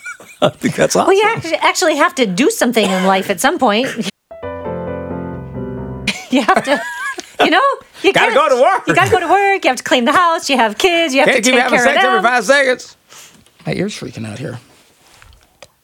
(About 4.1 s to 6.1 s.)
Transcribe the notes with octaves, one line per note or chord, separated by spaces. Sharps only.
E5
F2 B4 D5
D5
C3 F3 A3 C4 A4 C5
F2 B4 D5
C3 F3 A3 C4
C2
B2 G3 C4
C2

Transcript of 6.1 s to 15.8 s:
You have to, you know, you Gotta go to work. You got to go to work. You have to clean the house. You have kids. You have Can't to keep take having care of sex every five seconds. My ear's freaking out here.